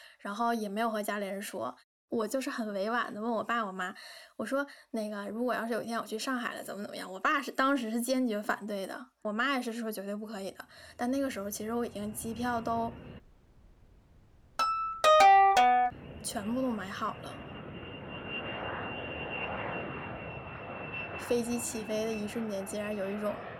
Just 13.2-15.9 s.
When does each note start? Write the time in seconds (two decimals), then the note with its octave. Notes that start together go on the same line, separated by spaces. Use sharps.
14.59 E6
15.04 D#5
15.20 G4
15.57 B3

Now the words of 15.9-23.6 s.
全部都买好了，飞机起飞的一瞬间，竟然有一种